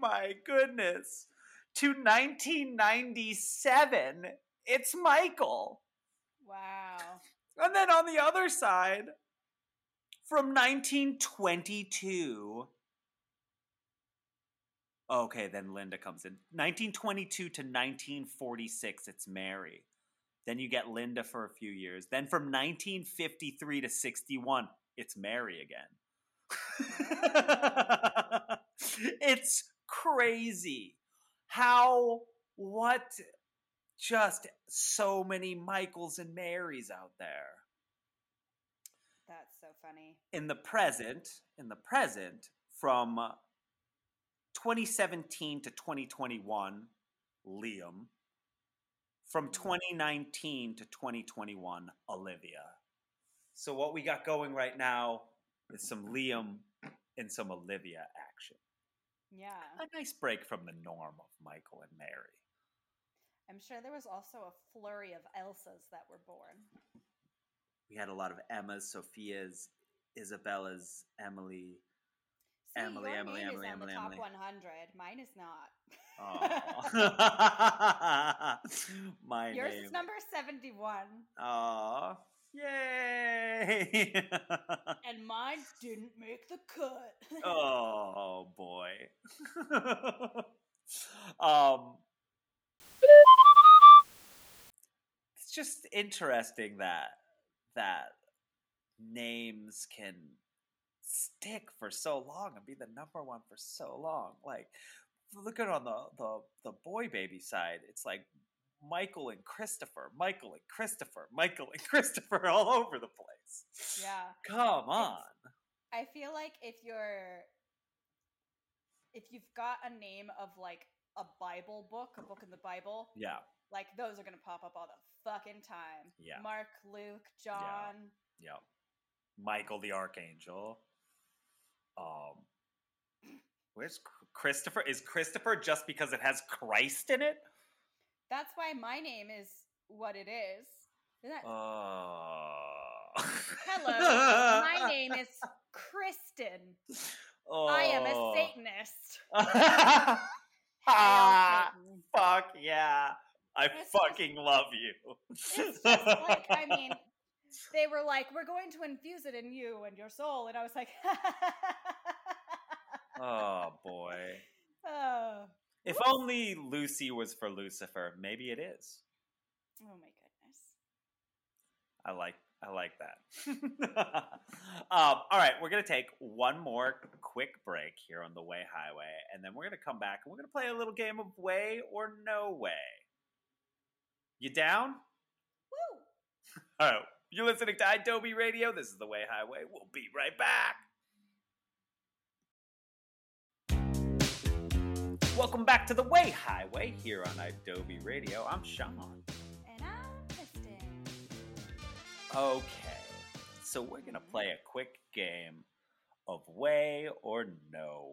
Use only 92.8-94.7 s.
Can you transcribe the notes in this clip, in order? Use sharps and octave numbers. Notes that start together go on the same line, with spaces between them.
C5
D5
C6
C6
D6
D6
D#6
D6